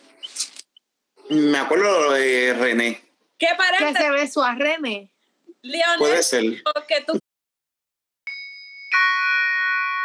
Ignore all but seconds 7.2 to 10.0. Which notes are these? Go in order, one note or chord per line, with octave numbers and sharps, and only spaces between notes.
C#7
C#6 F#6 A#6 B6 D7 D#7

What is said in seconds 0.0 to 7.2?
Me acuerdo lo de René. ¿qué Que parece, se besó a René. Leonel? Puede ser. Que tú